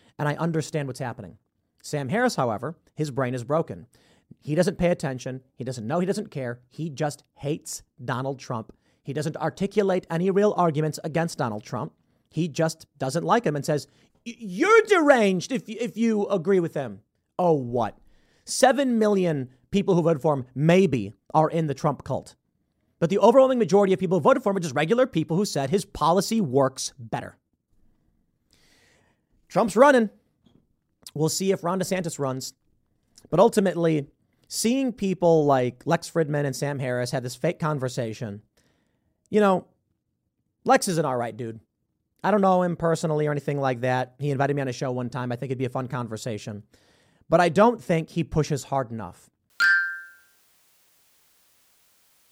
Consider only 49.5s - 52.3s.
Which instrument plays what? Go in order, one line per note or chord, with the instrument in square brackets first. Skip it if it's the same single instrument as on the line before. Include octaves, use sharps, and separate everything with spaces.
[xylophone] F6 G6 A6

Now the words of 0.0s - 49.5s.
and I understand what's happening. Sam Harris, however, his brain is broken. He doesn't pay attention. He doesn't know. He doesn't care. He just hates Donald Trump. He doesn't articulate any real arguments against Donald Trump. He just doesn't like him and says, You're deranged if, if you agree with him. Oh, what? Seven million people who voted for him, maybe, are in the Trump cult. But the overwhelming majority of people who voted for him are just regular people who said his policy works better. Trump's running. We'll see if Ron DeSantis runs. But ultimately, seeing people like Lex Fridman and Sam Harris have this fake conversation, you know, Lex is an all right dude. I don't know him personally or anything like that. He invited me on a show one time. I think it'd be a fun conversation. But I don't think he pushes hard enough.